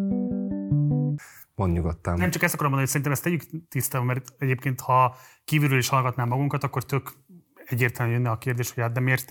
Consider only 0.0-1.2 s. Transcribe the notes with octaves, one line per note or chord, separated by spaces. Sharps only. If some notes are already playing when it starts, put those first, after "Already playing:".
Already playing: G3
B3
G3
D4
D3
B3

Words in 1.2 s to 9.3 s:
Mond nyugodtan. Nem csak ezt akarom mondani, hogy szerintem ezt tegyük tisztában, mert egyébként ha kívülről is hallgatnám magunkat, akkor tök egyértelműen jönne a kérdés, hogy hát de miért